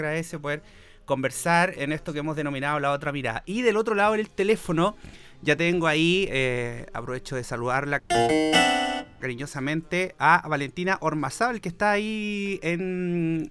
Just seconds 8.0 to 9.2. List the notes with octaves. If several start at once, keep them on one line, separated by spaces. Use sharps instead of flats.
A#2 F4
D#3
B3 C4 D4 E5 F#5